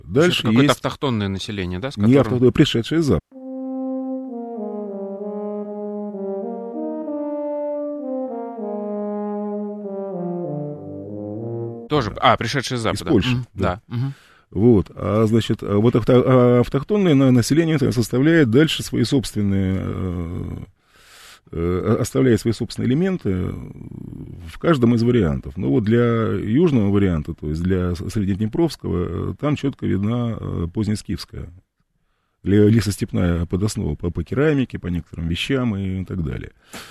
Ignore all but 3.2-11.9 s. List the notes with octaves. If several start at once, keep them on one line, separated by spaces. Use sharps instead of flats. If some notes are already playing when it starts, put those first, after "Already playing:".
C4
A#3
G#3
G3
G#3
G#3
G3
A#3
D#4
D4
C4
A#3
G#3
G3
F3
D3
G2
G#2
A#2